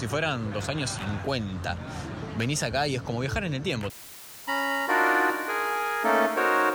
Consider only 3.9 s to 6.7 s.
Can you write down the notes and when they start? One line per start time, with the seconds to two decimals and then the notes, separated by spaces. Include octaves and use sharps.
4.48 C#4 A#5 B5
4.88 D4 D#4 F4 F#4 A#4 D5
5.48 G#4 A#4 G#5
6.04 A3 A#3 C#4 D#4 A4
6.36 D#4 F#4 A#4 C5 C#5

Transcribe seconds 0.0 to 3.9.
si fueran los años 50. Venís acá y es como viajar en el tiempo,